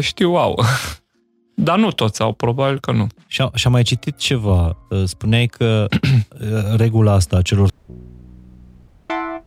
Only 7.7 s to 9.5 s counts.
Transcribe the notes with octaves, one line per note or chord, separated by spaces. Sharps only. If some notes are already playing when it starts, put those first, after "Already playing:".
B1
E4 E5 F#5 A5 C6 D6